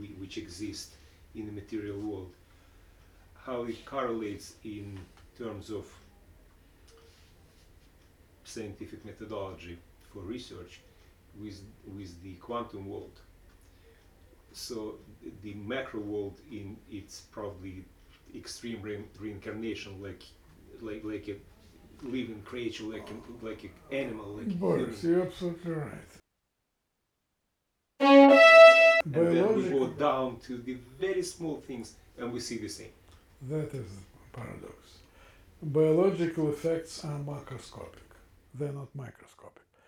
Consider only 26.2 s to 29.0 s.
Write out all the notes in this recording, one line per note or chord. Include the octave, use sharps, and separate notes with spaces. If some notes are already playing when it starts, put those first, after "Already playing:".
C#4
E5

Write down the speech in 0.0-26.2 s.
which exists in the material world. How it correlates in terms of scientific methodology for research with with the quantum world. So the macro world in its probably extreme re- reincarnation, like like like a living creature, like a, like an animal, like Boris, you're absolutely right.